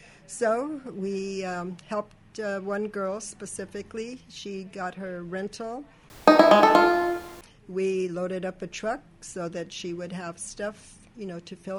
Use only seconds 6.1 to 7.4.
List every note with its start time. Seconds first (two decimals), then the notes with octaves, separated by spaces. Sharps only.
6.27 D#4
6.39 E4
6.51 G#3
6.63 A4
6.75 F4